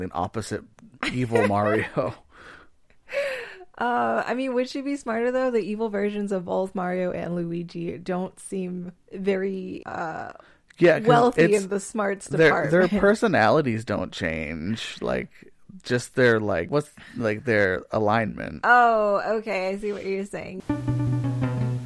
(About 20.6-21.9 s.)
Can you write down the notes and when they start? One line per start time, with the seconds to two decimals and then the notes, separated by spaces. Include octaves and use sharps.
20.69 B2 D4
20.88 B2 D4
20.99 D4
21.06 B2
21.12 D4
21.23 B2 C#4
21.42 B2 C4
21.57 G#3
21.61 B2 A3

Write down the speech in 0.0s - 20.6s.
than opposite evil Mario. Uh, I mean, would she be smarter though? The evil versions of both Mario and Luigi don't seem very uh, Yeah, wealthy in the smarts their department. their personalities don't change. Like just their like what's like their alignment. oh, okay, I see what you're saying.